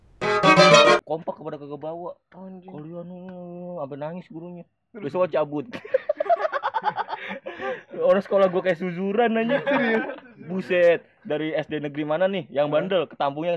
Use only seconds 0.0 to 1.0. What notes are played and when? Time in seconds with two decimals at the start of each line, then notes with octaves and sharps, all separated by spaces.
0.21 B2 G#3
0.43 F#3 B3 D#4
0.56 F3 D5
0.71 A3 D#5
0.85 G#3 F4 A#4